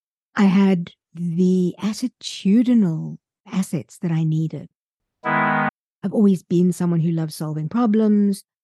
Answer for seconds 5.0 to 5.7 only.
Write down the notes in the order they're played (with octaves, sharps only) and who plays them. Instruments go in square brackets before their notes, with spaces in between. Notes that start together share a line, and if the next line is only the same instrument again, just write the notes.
[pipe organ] D#3 G#3 B3 E4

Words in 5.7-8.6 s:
I've always been someone who loves solving problems,